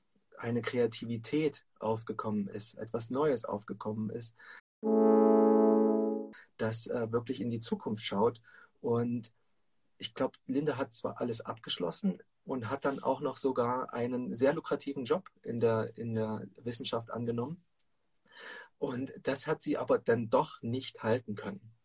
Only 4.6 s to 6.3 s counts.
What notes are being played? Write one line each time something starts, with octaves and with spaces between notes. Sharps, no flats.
A3 C#4 E4 G#4